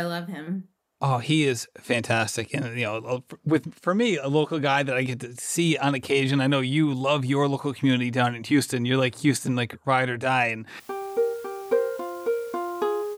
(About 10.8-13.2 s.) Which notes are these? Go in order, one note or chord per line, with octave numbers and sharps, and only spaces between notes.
G4
A#4
G4
A#4 C5
F4
A#4
F4
G#4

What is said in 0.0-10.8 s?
I love him. Oh, he is fantastic, and you know, uh, with for me, a local guy that I get to see on occasion. I know you love your local community down in Houston. You're like Houston, like ride or die, and